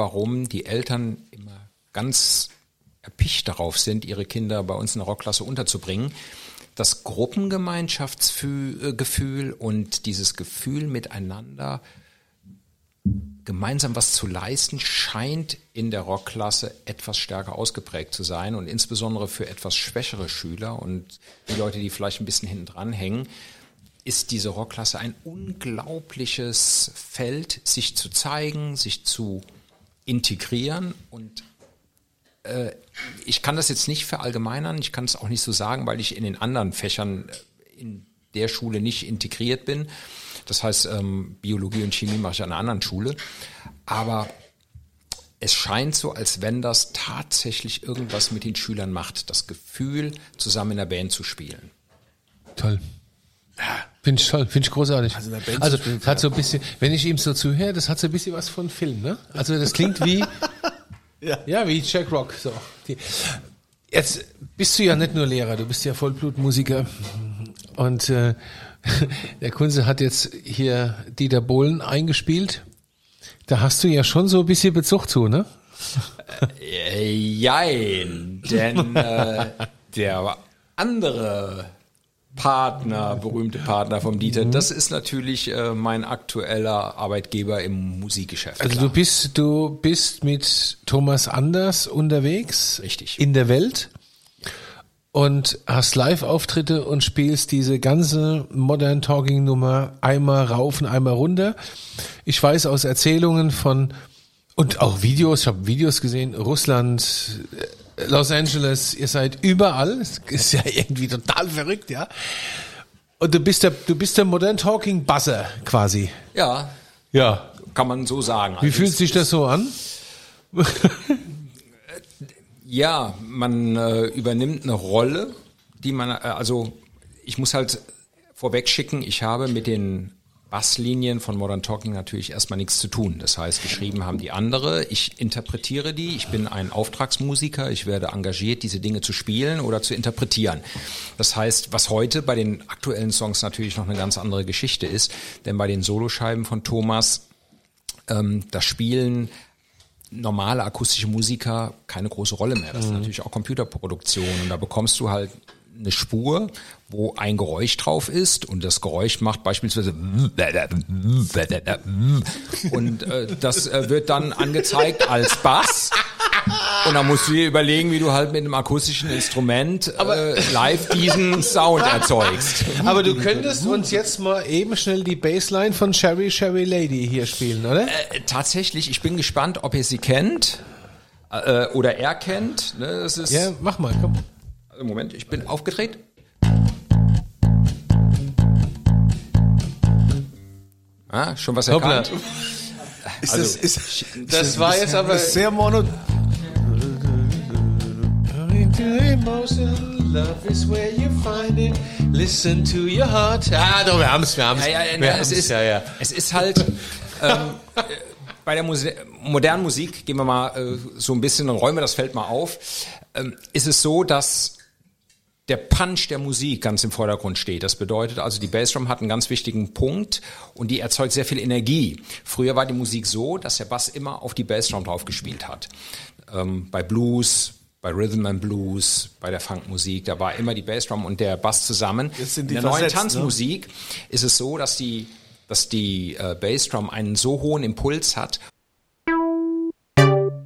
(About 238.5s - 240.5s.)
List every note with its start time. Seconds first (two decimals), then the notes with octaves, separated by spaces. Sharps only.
239.07 E4
239.97 C#3 G4 D5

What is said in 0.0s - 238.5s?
warum die Eltern immer ganz erpicht darauf sind, ihre Kinder bei uns in der Rockklasse unterzubringen. Das Gruppengemeinschaftsgefühl und dieses Gefühl miteinander gemeinsam was zu leisten, scheint in der Rockklasse etwas stärker ausgeprägt zu sein und insbesondere für etwas schwächere Schüler und die Leute, die vielleicht ein bisschen hinten dran hängen, ist diese Rockklasse ein unglaubliches Feld, sich zu zeigen, sich zu integrieren und äh, ich kann das jetzt nicht verallgemeinern, ich kann es auch nicht so sagen, weil ich in den anderen Fächern äh, in der Schule nicht integriert bin. Das heißt, ähm, Biologie und Chemie mache ich an einer anderen Schule. Aber es scheint so, als wenn das tatsächlich irgendwas mit den Schülern macht. Das Gefühl, zusammen in der Band zu spielen. Toll. Finde ich toll, finde ich großartig. Also in der Band Also, spielen, hat so ein bisschen, wenn ich ihm so zuhöre, das hat so ein bisschen was von Film, ne? Also das klingt wie, Ja. ja, wie Jack Rock. So. Die, jetzt bist du ja nicht nur Lehrer, du bist ja Vollblutmusiker. Und äh, der Kunze hat jetzt hier Dieter Bohlen eingespielt. Da hast du ja schon so ein bisschen Bezug zu, ne? Äh, Jein, denn äh, der andere Partner, berühmte Partner vom Dieter, das ist natürlich äh, mein aktueller Arbeitgeber im Musikgeschäft. Also klar. du bist, du bist mit Thomas Anders unterwegs. Richtig. In der Welt. Und hast Live-Auftritte und spielst diese ganze Modern Talking Nummer einmal rauf und einmal runter. Ich weiß aus Erzählungen von, und auch Videos, ich habe Videos gesehen, Russland, Los Angeles, ihr seid überall. Das ist ja irgendwie total verrückt, ja. Und du bist der, du bist der Modern Talking Buzzer quasi. ja, Ja. kann man so sagen. Wie Also fühlt sich das so an? Ja, man äh, übernimmt eine Rolle, die man, äh, also ich muss halt vorweg schicken, ich habe mit den Basslinien von Modern Talking natürlich erstmal nichts zu tun. Das heißt, geschrieben haben die andere, ich interpretiere die, ich bin ein Auftragsmusiker, ich werde engagiert, diese Dinge zu spielen oder zu interpretieren. Das heißt, was heute bei den aktuellen Songs natürlich noch eine ganz andere Geschichte ist, denn bei den Soloscheiben von Thomas ähm, das Spielen normale akustische Musiker keine große Rolle mehr. Das ist natürlich auch Computerproduktion und da bekommst du halt eine Spur, wo ein Geräusch drauf ist und das Geräusch macht beispielsweise und äh, das äh, wird dann angezeigt als Bass und dann musst du dir überlegen, wie du halt mit einem akustischen Instrument äh, live diesen Sound erzeugst. Aber du könntest uns jetzt mal eben schnell die Bassline von Sherry Sherry Lady hier spielen, oder? Äh, tatsächlich, ich bin gespannt, ob ihr sie kennt äh, oder er kennt. Ne, das ist, ja, mach mal, komm. Moment, ich bin aufgedreht. Ah, schon was Hoppla. erkannt? Ist Also, das, ist, Das war jetzt aber sehr mono. Love is where you find it. Listen to your heart. Ah, doch, wir haben's, wir haben's. Ja, ja, wir ja, haben's, es, ist, ja, ja. es ist halt ähm, äh, bei der Muse modernen Musik, gehen wir mal äh, so ein bisschen und räumen das Feld mal auf, ähm, ist es so, dass der Punch der Musik ganz im Vordergrund steht. Das bedeutet also, die Bassdrum hat einen ganz wichtigen Punkt und die erzeugt sehr viel Energie. Früher war die Musik so, dass der Bass immer auf die Bassdrum drauf gespielt hat. Ähm, bei Blues, bei Rhythm and Blues, bei der Funkmusik, da war immer die Bassdrum und der Bass zusammen. In der neuen versetzt, ne? Tanzmusik ist es so, dass die dass die äh, Bassdrum einen so hohen Impuls hat